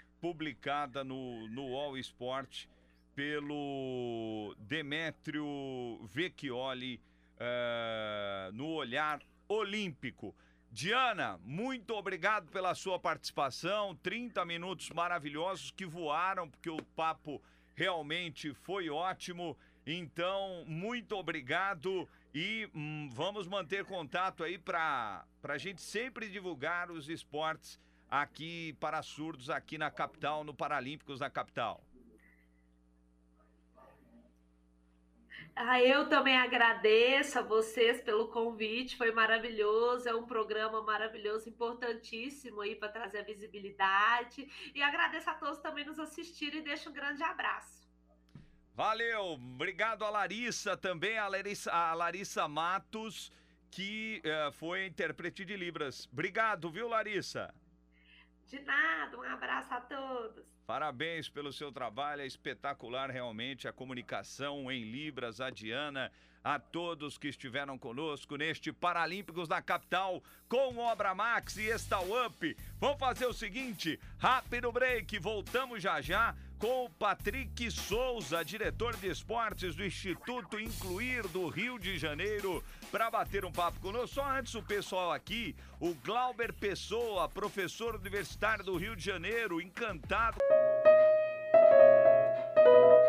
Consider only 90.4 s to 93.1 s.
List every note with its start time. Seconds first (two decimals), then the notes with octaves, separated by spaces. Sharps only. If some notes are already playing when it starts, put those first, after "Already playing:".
Already playing: C#5
90.50 D#5
90.85 D#5
91.54 E5
91.62 D#5
91.71 C#5
91.79 D#5
92.05 E5
92.56 D#5
92.65 B4
92.74 D#5
92.83 E5
92.90 D#5